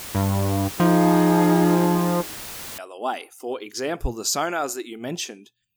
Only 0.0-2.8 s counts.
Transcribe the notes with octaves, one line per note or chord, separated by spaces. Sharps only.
G2
F3 D#4 G#4